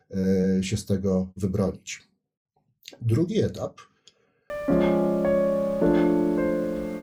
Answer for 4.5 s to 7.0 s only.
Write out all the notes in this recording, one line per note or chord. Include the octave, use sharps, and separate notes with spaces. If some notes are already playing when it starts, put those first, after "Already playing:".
Already playing: D5
F3 G#3 C#4
C#5
F3 A3 D4
C5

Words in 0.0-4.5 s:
y, się z tego wybronić. Drugi etap,